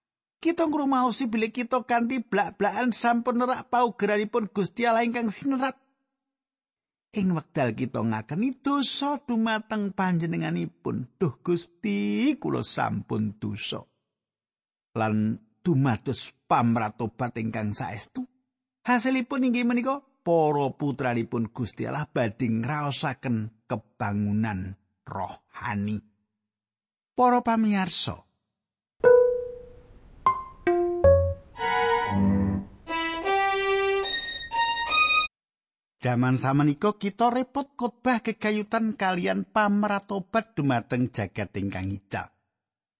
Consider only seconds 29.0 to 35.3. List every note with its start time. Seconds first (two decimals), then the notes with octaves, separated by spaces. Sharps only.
29.04 A#4 B4
30.26 C6
30.67 F4
31.04 F2 C#5
31.58 A#4 F#5 G#5 A#5 B5
32.09 E2 G2
32.88 E4
33.25 G4
34.05 A#6
34.54 A#5
34.88 D#6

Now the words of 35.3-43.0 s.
Jaman samenika kita repot khotbah kegayutan kalian pamratobat dumateng jagat ingkang ical.